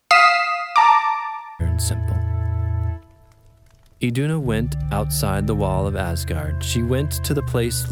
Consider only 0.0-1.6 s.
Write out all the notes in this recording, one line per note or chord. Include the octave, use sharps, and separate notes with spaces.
F5 D#6 B6 C7 E7
A5 A#5 D6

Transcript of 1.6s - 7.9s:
and simple. Iduna went outside the wall of Asgard. She went to the place